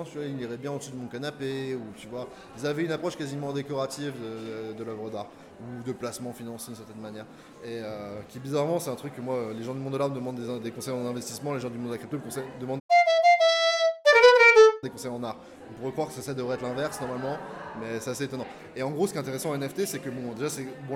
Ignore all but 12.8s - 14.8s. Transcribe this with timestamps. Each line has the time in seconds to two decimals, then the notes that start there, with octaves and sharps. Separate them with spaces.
12.90 F5
13.06 E5
13.23 F5
13.39 E5
14.05 D5
14.14 A#4
14.22 B4
14.34 B4
14.38 A#4
14.55 A4